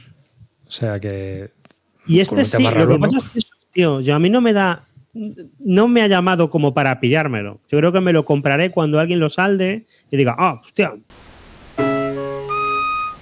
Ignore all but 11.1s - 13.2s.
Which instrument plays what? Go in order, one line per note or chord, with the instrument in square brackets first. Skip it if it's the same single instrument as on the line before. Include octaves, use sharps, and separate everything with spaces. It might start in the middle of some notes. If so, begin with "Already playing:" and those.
[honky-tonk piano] C#3 [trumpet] E5
[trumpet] C#5
D#6